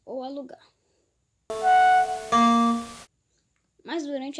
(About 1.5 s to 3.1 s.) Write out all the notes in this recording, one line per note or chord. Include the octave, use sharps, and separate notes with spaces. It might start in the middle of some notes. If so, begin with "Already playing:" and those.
Already playing: A3
F#5
A#3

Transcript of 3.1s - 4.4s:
Mas durante